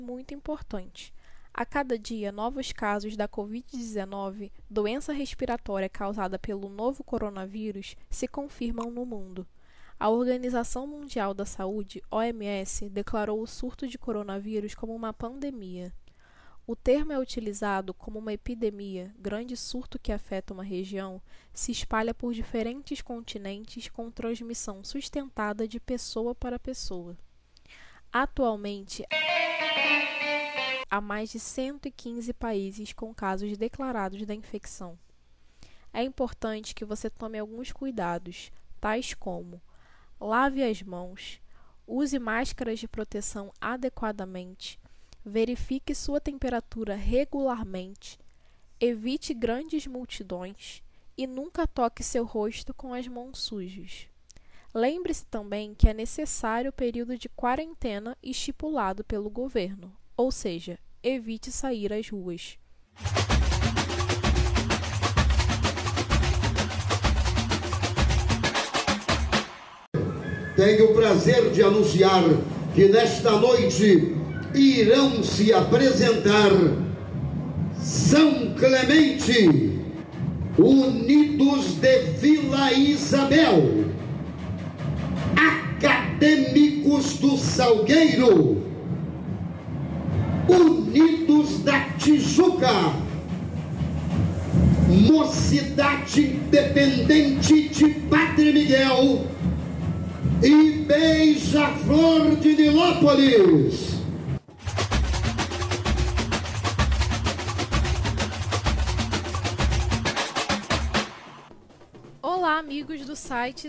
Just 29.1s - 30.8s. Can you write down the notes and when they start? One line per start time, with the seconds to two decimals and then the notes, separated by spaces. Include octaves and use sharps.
29.12 D#4
29.28 F4
29.36 E4
29.61 D#4
29.77 C#4
29.84 D4
30.22 D4
30.58 C4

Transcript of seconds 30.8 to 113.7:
há mais de 115 países com casos declarados da infecção. É importante que você tome alguns cuidados, tais como lave as mãos, use máscaras de proteção adequadamente, verifique sua temperatura regularmente Evite grandes multidões e nunca toque seu rosto com as mãos sujas. Lembre-se também que é necessário o período de quarentena estipulado pelo governo, ou seja, evite sair às ruas. Tenho o prazer de anunciar que nesta noite irão se apresentar são Clemente, Unidos de Vila Isabel, Acadêmicos do Salgueiro, Unidos da Tijuca, Mocidade Independente de Padre Miguel e Beija-Flor de Nilópolis. Amigos do site